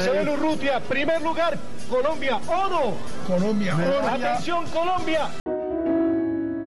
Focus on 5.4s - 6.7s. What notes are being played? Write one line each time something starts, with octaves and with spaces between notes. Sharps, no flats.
D#4 F#4
E4
F#4
C#4 E4